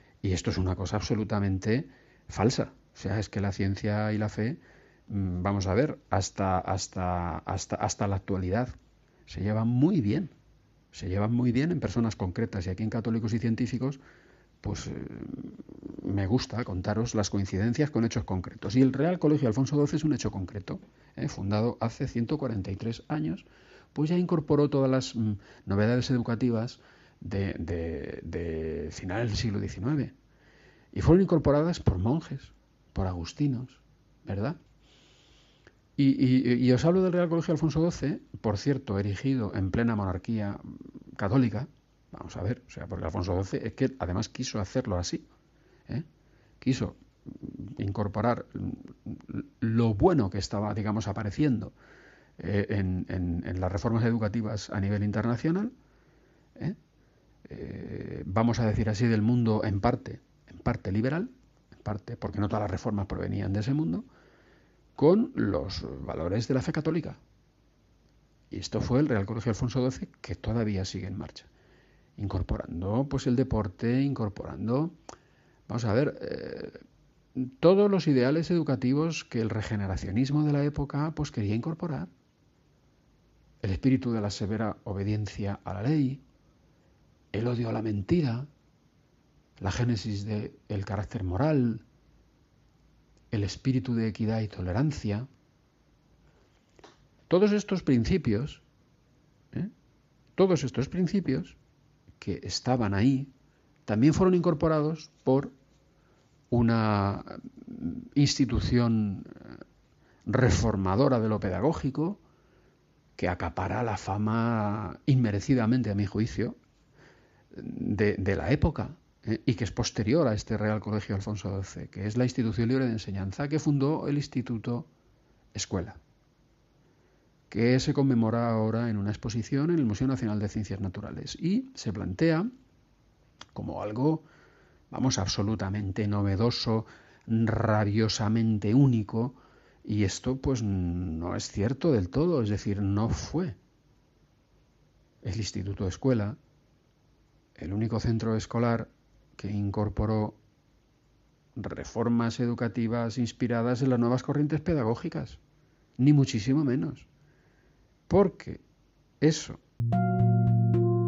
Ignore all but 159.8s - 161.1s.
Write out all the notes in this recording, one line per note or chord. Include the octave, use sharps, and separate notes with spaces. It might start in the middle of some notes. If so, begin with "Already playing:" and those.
Already playing: A#2
F#3 F5
A#2
A#2
F4